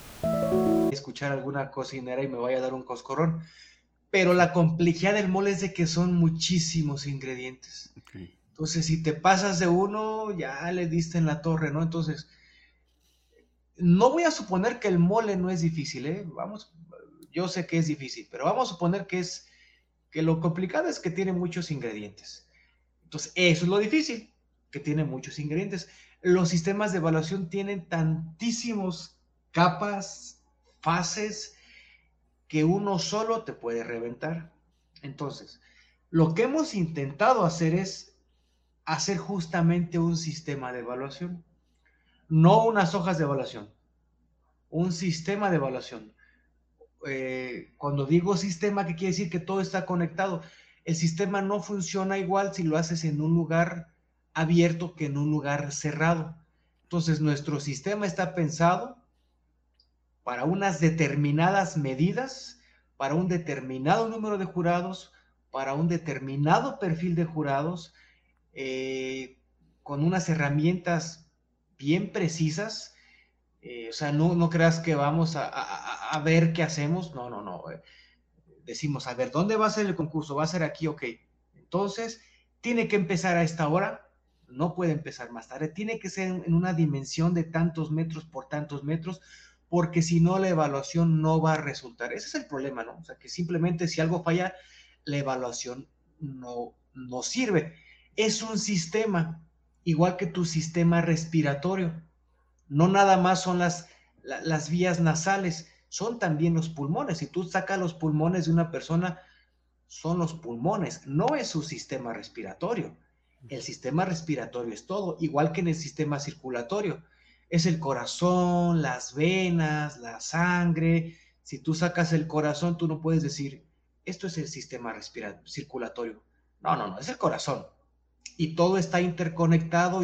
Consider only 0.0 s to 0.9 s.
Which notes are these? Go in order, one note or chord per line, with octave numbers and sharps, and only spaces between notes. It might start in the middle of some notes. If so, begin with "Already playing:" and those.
E3 A3 E5
D5
C#5
E3 A3 F#4
E4